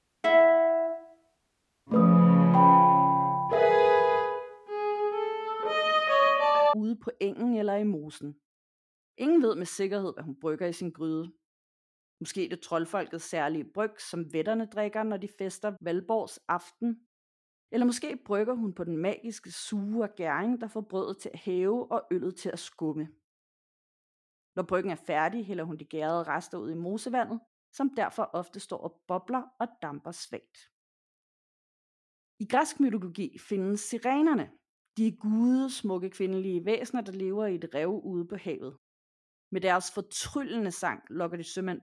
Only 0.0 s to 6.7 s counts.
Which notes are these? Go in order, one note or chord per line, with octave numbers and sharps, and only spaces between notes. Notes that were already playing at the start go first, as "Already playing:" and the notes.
E4 E5 F#5
C#3 F3 A3 B4 D#6
G5 B5
G#4 A#4 B4 E5
G#4
A4
D#5
C#5 D#5
D5 A5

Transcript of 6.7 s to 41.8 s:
ude på engen eller i mosen. Ingen ved med sikkerhed, hvad hun brygger i sin gryde. Måske det troldfolkets særlige bryg, som vætterne drikker, når de fester Valborgs aften. Eller måske brygger hun på den magiske suge og gæring, der får brødet til at hæve og øllet til at skumme. Når bryggen er færdig, hælder hun de gærede rester ud i mosevandet, som derfor ofte står og bobler og damper svagt. I græsk mytologi findes sirenerne. De er gude, smukke kvindelige væsener, der lever i et rev ude på havet. Med deres fortryllende sang lokker de sømænd